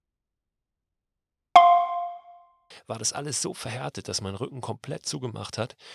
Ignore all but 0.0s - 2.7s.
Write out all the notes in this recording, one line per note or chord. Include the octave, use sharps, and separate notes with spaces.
F5 C6